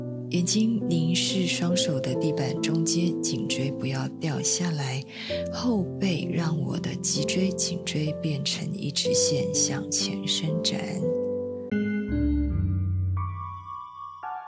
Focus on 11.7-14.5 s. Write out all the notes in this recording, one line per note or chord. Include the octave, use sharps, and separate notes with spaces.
G#2 G#3 C4 G#4 F#6 C7
C#2 A2 D4
F#2 D#3
B5 C#6 D6
F#5 G#5 A5 D6 F6